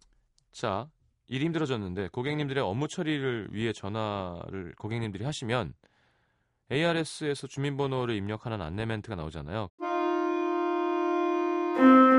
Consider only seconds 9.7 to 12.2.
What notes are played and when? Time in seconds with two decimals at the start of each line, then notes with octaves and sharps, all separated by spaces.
9.81 D#4 F4
11.76 C4